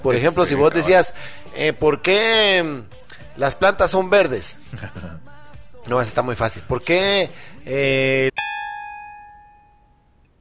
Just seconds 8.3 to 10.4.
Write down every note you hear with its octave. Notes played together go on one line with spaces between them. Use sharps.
G#5 A5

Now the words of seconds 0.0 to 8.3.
Por ejemplo, Sí, si vos decías, eh, ¿por qué mm, las plantas son verdes? No, eso está muy fácil. ¿Por qué eh,